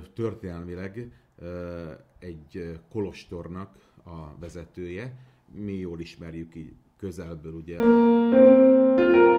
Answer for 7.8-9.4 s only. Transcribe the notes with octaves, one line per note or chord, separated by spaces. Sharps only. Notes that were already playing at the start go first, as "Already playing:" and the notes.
Already playing: A#3
C4
F4
A#4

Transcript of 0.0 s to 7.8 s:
történelmileg egy kolostornak a vezetője, mi jól ismerjük így közelből ugye